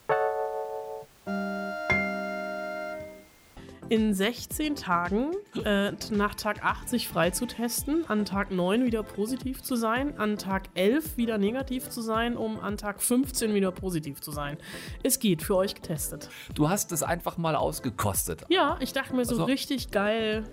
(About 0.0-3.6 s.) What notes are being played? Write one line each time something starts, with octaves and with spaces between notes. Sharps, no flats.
A4 C#5 D#5 F#5 A5
G3 D#4 F5
G3 C4 C7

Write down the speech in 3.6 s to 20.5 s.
in 16 Tagen äh, nach Tag 8 sich frei zu testen, an Tag 9 wieder positiv zu sein, an Tag 11 wieder negativ zu sein, um an Tag 15 wieder positiv zu sein. Es geht für euch getestet. Du hast es einfach mal ausgekostet. Ja, ich dachte mir so Also- richtig geil.